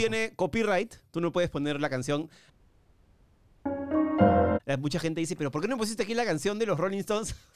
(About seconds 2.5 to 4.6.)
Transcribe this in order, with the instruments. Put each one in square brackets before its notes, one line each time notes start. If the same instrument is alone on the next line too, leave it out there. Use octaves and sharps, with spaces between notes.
[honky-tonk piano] C#4
D#4 C#6
F1 C5 F5